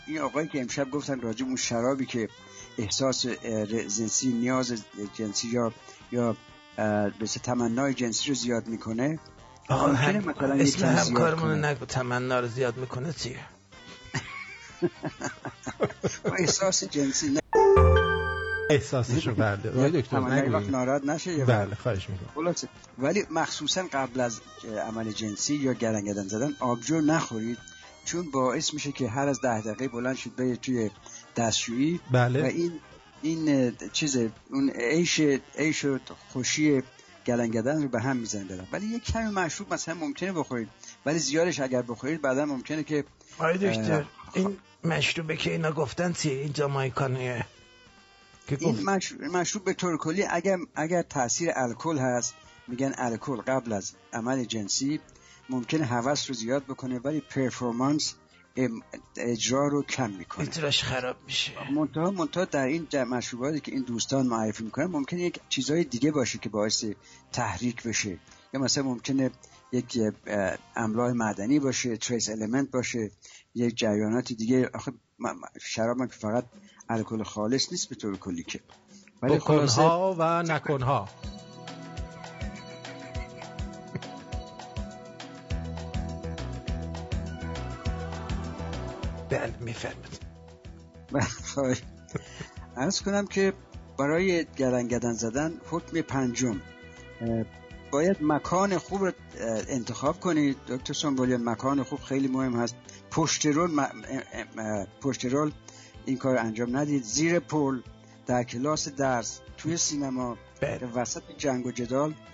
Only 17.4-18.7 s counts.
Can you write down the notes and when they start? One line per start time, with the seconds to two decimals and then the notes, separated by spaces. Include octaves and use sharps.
17.53 G4 A4 A5
17.76 E2 C5 D6
17.95 A4 G6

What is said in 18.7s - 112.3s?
احساسش رو بله دکتر وقت ناراحت نشه بله خواهش می‌کنم. ولی مخصوصا قبل از عمل جنسی یا گرنگدن زدن آبجو نخورید. چون باعث میشه که هر از ده دقیقه بلند شد به توی دستشویی. بله. و این این چیز اون عیش عیش و خوشی گلنگدن رو به هم می‌زنه. دارم ولی یک کمی مشروب مثلا ممکنه بخورید. ولی زیادش اگر بخورید بعدا ممکنه که آی دکتر این مشروبه که اینا گفتن چیه؟ این جامایکانیه این مشروب به طور کلی اگر اگر تاثیر الکل هست میگن الکل قبل از عمل جنسی ممکنه هوس رو زیاد بکنه ولی پرفورمانس اجرا رو کم می‌کنه. اجراش خراب میشه. منتها منتها در این مشروباتی که این دوستان معرفی می‌کنن ممکنه یک چیزای دیگه باشه که باعث تحریک بشه. یا مثلا ممکنه یک املاح معدنی باشه تریس المنت باشه یک جریانات دیگه. آخه شراب که فقط الکل خالص نیست به طور کلی که. ولی بکنها و نکنها بله میفرمید ارز کنم که برای گلنگدن زدن حکم پنجم باید مکان خوب رو انتخاب کنید دکتر سنبولیان مکان خوب خیلی مهم هست پشت رول. پشت رول این کار انجام ندید زیر پل در کلاس درس توی سینما بله. در وسط جنگ و جدال